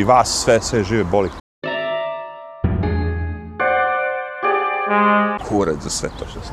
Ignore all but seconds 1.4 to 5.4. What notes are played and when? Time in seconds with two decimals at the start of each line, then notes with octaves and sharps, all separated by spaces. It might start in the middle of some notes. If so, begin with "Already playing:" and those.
1.64 D5 E5 A#5
2.64 F#2 F3
2.83 E2 A3 D4 G#4
3.59 C5 D5 F#5
4.43 G4 G#4 D5
4.89 G#3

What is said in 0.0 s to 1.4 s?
vas sve, sve žive boli